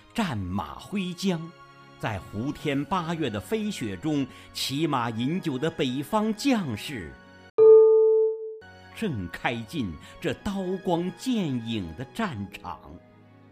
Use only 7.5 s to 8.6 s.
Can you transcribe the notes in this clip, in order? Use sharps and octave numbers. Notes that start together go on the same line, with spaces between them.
A4